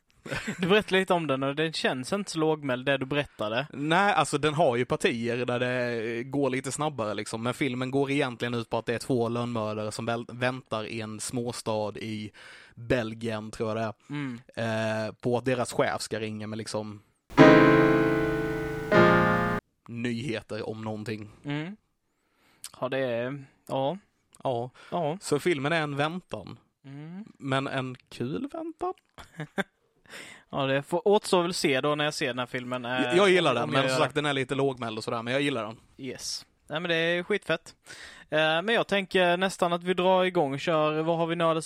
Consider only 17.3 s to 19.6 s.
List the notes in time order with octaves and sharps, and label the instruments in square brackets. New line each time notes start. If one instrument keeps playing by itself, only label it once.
[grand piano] C#3 E3 A3 C4 D#4
A#2 F3 G#3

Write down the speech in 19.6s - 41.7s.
nyheter om någonting. Mm. Ja, det är... Ja. Ja, Ja. så filmen är en väntan. Mm. Men en kul väntan? Ja, det får återstår väl se då när jag ser den här filmen. eh, Jag, jag gillar den, men som sagt den är lite lågmäld och sådär, men jag gillar den. Yes. Nej men det är skitfett. Eh, men jag tänker nästan att vi drar igång och kör Vad har vi nördat